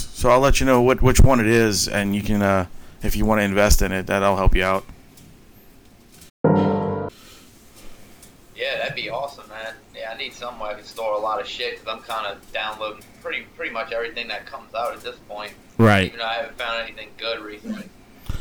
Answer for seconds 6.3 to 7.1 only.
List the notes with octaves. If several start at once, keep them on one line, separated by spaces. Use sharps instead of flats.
G1 G2 D3 A#4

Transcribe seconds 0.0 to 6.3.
So I'll let you know what which one it is, and you can uh, if you want to invest in it, that'll help you out.